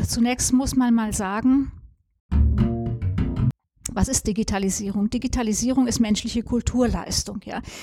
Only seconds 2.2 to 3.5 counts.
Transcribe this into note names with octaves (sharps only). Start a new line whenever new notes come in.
A1 D2
A#2 A#3
D3
F#2
A#1 F2
A2 C3